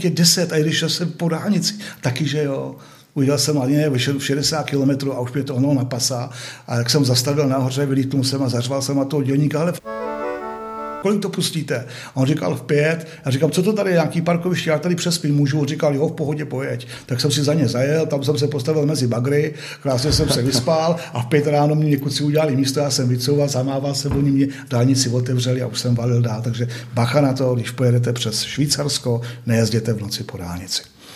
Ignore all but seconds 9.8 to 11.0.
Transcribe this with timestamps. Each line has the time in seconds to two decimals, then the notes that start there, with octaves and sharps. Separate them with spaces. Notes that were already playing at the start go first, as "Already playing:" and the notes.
9.85 A3 C#5
10.00 B4
10.04 D4 A4
10.18 A4
10.22 F#4 B4
10.40 A3 A4
10.59 A3
10.77 D4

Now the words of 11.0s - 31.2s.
kolik to pustíte? A on říkal v pět. A říkám, co to tady je, nějaký parkoviště, já tady přespím, můžu. On říkal, jo, v pohodě, pojeď. Tak jsem si za ně zajel, tam jsem se postavil mezi bagry, krásně jsem se vyspal a v pět ráno mě někud si udělali místo, já jsem vycouval, zamával se, oni mě dálnici otevřeli a už jsem valil dál. Takže bacha na to, když pojedete přes Švýcarsko, nejezděte v noci po dálnici.